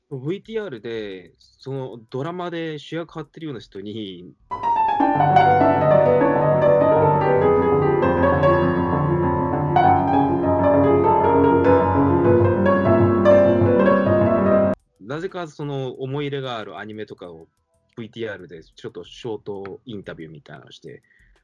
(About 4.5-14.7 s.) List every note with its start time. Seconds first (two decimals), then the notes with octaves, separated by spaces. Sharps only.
4.51 B5
4.63 A#5
4.76 A5
4.88 G#5
5.00 D4 G5
5.15 D3
5.20 F#5
5.30 F#3
5.36 F#5
5.40 F5
5.45 B3
5.60 D4 E5
5.76 D3
5.81 D#5
5.91 F#3 D5
6.06 B3
6.21 D4 C#5
6.35 D3
6.42 D#5
6.51 F#3
6.62 B3 D5
6.81 D4 D#5
6.92 D3 A#4
7.02 A4
7.11 F#3
7.21 G4
7.26 B3
7.41 F2 G#4
7.57 F2
7.62 G#4
7.72 D3
7.82 F3 G4
8.02 F2 C5
8.17 F2
8.23 C#5
8.32 D3
8.43 F3 C#5
8.62 F2
8.77 F2
8.92 D3
9.08 F3
9.23 F2
9.38 F2
9.53 D3
9.68 F3
9.76 F#5
9.83 F#2 G5
9.98 F#2
10.08 G5
10.13 C#3 G#5
10.29 F3
10.43 F#2 D#5
10.59 F#2 D5
10.74 C#3
10.84 G#4
10.89 F3
11.04 F#2 A4
11.19 F#2 A#4
11.34 C#3
11.44 A#4
11.50 F3
11.64 F#2 B4
11.80 F#2
11.95 C#3
12.10 F3
12.24 A#2 B4
12.40 A#2 C5
12.55 G3
12.66 C4 C#5
12.85 A#2 E5
13.00 A#2
13.15 G3
13.25 D5
13.30 C4
13.45 A#2
13.61 A#2 B4
13.76 G3 C5
13.86 C#5
13.91 C4
14.06 A#2 D#5
14.21 A#2 E5
14.36 G3
14.46 D#5
14.52 C4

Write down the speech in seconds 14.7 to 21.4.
なぜかその思い入れがあるアニメとかを VTR でちょっとショートインタビューみたいなのをして、